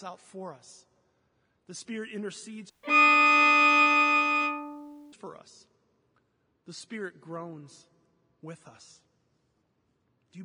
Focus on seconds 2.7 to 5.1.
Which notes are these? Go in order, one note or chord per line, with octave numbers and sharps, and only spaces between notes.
D4 D#6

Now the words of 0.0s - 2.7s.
out for us. The Spirit intercedes